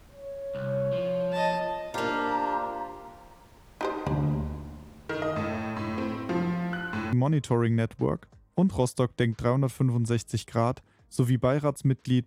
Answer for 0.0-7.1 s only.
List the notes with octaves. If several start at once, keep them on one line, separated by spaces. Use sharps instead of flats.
C#5
C2
F3
D#5 A5
A#3 D4 F4 G4 C5 A#5
D#4 G4 C5
D2 A#3
D#3
D#5
A2
A2
C4
F3
F#6
A2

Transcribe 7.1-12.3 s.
Monitoring Network und Rostock Denkt 365 Grad sowie Beiratsmitglied